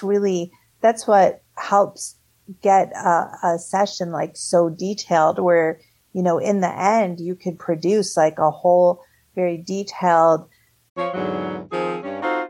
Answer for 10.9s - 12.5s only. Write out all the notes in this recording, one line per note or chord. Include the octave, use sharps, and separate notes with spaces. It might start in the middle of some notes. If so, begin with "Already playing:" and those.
F3 C#5
E2 G#2 D3 F#3
D#3 F3 C4 G#4
G2 C#4
C4 D#4 F4 F#4 A4 C5